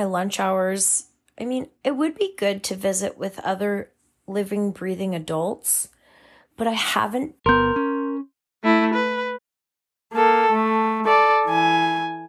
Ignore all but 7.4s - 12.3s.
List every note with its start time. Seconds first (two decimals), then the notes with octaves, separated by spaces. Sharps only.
7.46 G1 B3 A#4 C6 G6
7.76 C#4
8.64 A3 E4
8.94 B4
10.13 A#3 A4
10.52 A3
11.05 A4 D5
11.46 E3 G#5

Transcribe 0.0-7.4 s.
lunch hours, I mean, it would be good to visit with other living, breathing adults, but I haven't